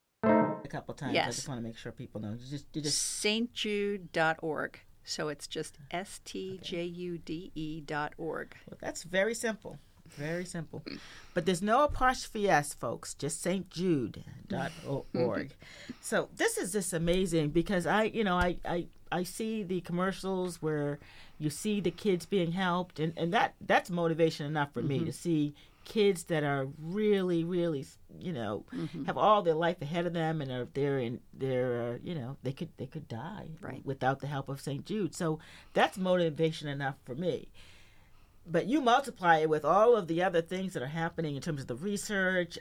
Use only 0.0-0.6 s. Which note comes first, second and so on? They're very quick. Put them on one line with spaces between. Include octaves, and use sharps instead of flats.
A3 C5 D#4